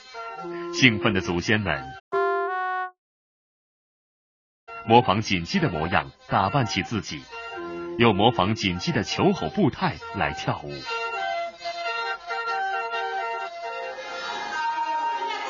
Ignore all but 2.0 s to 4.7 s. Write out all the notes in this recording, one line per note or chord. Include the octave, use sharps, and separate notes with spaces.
F4 G4
F#4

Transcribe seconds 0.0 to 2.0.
兴奋的祖先们